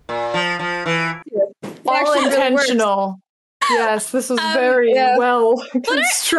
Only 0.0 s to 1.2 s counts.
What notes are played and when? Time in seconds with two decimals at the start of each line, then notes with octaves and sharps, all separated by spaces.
0.09 A#2
0.34 F3
0.59 F3
0.86 E3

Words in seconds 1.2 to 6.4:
It all actually really intentional. yes, this was Um, very yeah. well What I, constructed.